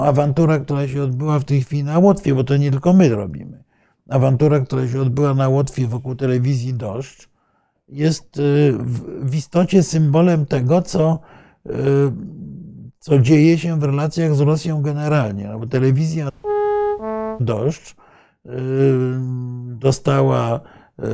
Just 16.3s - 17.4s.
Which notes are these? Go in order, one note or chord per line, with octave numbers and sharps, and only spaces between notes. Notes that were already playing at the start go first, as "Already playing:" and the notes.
G#4
A3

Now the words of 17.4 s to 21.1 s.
Doszcz y, dostała